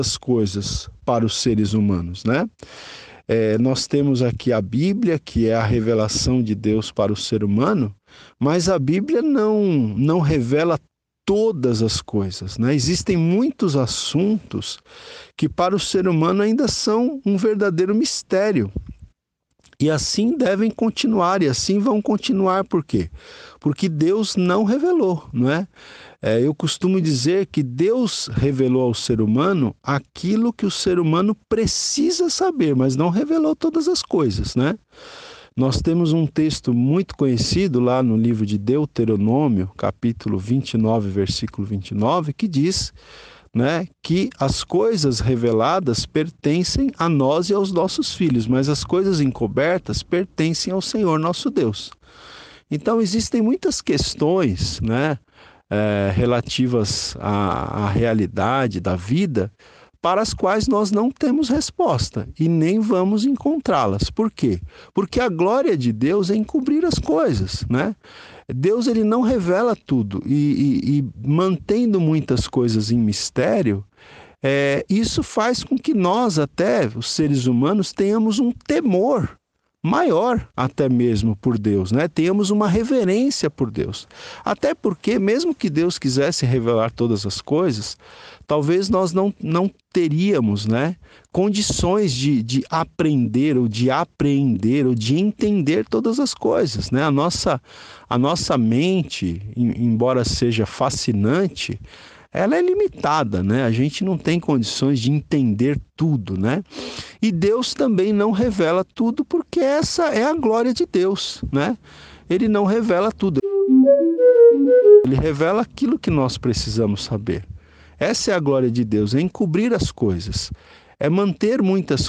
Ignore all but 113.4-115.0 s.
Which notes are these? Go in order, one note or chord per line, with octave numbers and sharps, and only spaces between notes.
G4
C4
C#5
E4
B4
A#4
C#4
B4
G#4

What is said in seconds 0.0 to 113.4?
as coisas para os seres humanos, né? É, nós temos aqui a Bíblia, que é a revelação de Deus para o ser humano, mas a Bíblia não, não revela todas as coisas. Né? Existem muitos assuntos que para o ser humano ainda são um verdadeiro mistério. E assim devem continuar, e assim vão continuar, por quê? Porque Deus não revelou, não é? é? Eu costumo dizer que Deus revelou ao ser humano aquilo que o ser humano precisa saber, mas não revelou todas as coisas, né? Nós temos um texto muito conhecido lá no livro de Deuteronômio, capítulo 29, versículo 29, que diz né, que as coisas reveladas pertencem a nós e aos nossos filhos, mas as coisas encobertas pertencem ao Senhor nosso Deus. Então existem muitas questões né, é, relativas à, à realidade da vida para as quais nós não temos resposta e nem vamos encontrá-las. Por quê? Porque a glória de Deus é encobrir as coisas, né? Deus ele não revela tudo e, e, e mantendo muitas coisas em mistério, é, isso faz com que nós até os seres humanos tenhamos um temor maior até mesmo por Deus, né? Tenhamos uma reverência por Deus. Até porque mesmo que Deus quisesse revelar todas as coisas, talvez nós não, não teríamos, né, condições de, de aprender ou de apreender ou de entender todas as coisas, né? A nossa a nossa mente, embora seja fascinante, ela é limitada, né? A gente não tem condições de entender tudo, né? E Deus também não revela tudo porque essa é a glória de Deus, né? Ele não revela tudo,